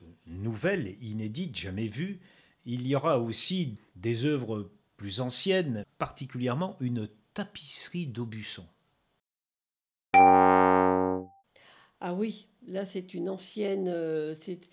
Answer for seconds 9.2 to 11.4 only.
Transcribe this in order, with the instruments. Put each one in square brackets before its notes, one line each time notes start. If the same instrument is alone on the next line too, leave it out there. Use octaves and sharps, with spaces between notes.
[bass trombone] F#2 [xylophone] G5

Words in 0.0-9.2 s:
nouvelles, inédites, jamais vues, il y aura aussi des œuvres plus anciennes, particulièrement une tapisserie d'Aubusson.